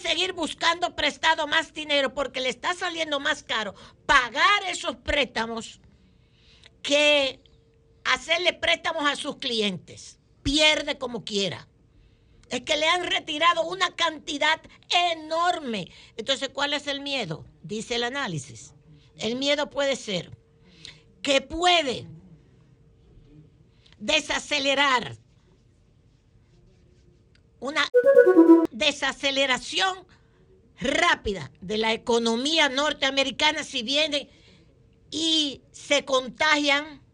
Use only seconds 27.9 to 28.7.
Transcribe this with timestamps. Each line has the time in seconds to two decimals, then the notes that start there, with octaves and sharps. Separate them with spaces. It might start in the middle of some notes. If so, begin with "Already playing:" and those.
27.94 B4
28.05 C#5
28.16 B4
28.26 F#4
28.36 E4
28.47 E4